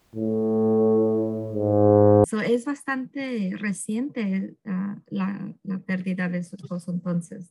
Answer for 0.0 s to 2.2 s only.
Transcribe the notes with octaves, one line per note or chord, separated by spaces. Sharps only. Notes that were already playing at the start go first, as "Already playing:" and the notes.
A2
G#2